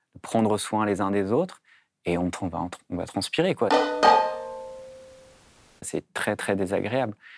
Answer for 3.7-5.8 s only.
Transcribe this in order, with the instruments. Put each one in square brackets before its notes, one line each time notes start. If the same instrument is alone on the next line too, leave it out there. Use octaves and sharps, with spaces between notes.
[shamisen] D4 B4 D#5
[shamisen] A#3 D#5 [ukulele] C5 A5